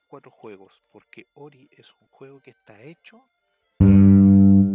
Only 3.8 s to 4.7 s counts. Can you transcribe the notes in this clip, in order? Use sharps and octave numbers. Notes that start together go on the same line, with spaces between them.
G2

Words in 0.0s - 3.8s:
cuatro juegos, porque Ori es un juego que está hecho